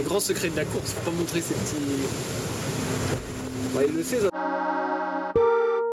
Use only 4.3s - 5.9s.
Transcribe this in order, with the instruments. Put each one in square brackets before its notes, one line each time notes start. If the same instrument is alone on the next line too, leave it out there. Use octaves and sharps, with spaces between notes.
[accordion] F#3 C#4 D#4
[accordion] G4 A4 D6 [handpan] A#4